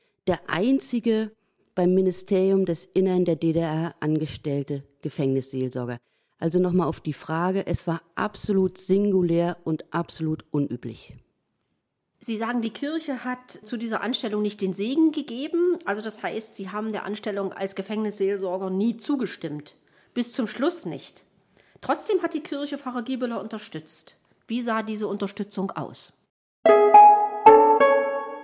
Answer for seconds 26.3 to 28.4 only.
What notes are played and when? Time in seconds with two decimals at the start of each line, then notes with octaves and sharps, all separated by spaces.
26.65 G#4 E5
26.94 G#5
27.46 D4 A4 C#5 A5
27.80 C#5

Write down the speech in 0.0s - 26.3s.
der einzige beim Ministerium des Innern der DDR angestellte Gefängnisseelsorger. Also nochmal auf die Frage, es war absolut singulär und absolut unüblich. Sie sagen, die Kirche hat zu dieser Anstellung nicht den Segen gegeben. Also das heißt, Sie haben der Anstellung als Gefängnisseelsorger nie zugestimmt. Bis zum Schluss nicht. Trotzdem hat die Kirche Pfarrer Giebeler unterstützt. Wie sah diese Unterstützung aus?